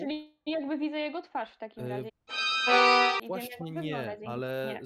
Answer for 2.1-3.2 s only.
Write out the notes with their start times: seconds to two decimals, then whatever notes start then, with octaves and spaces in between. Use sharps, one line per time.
2.32 D#6 E6 G6
2.67 B3 G4 A#4